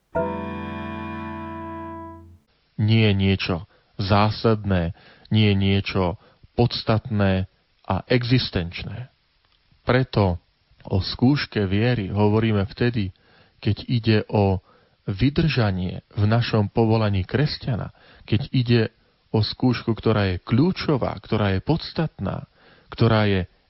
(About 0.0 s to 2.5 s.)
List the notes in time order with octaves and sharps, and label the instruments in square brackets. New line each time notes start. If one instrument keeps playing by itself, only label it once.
[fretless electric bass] F2 G3 [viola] D3 A3 [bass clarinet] E4 [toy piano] B4 E5 A#5